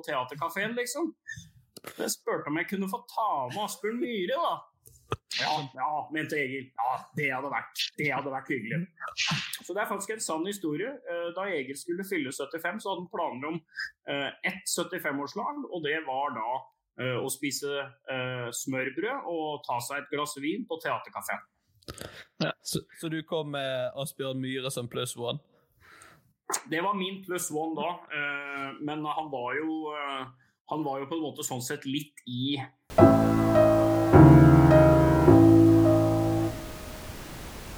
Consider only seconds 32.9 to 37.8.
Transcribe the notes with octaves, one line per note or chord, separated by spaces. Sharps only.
A1 A2 E3 E5
D#5
D#2 C#3 E3
D#5
A1 A2 E3
D#5